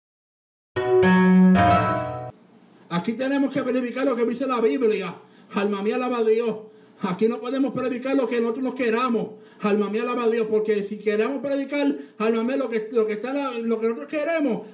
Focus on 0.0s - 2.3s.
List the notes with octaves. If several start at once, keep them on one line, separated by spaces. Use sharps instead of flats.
B2 F#4
F#3
F2 A2 D#4
B2 E5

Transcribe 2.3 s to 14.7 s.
Aquí tenemos que verificar lo que dice la Biblia. Alma mía, alaba a Dios. Aquí no podemos predicar lo que nosotros nos queramos. Alma mía, alaba a Dios. Porque si queremos predicar, alma mía, lo que, lo que, está, lo que nosotros queremos,